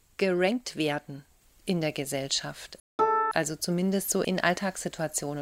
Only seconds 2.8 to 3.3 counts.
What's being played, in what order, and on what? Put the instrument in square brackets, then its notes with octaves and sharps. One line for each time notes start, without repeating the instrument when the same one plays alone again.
[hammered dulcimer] A4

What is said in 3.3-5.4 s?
Also zumindest so in Alltagssituationen.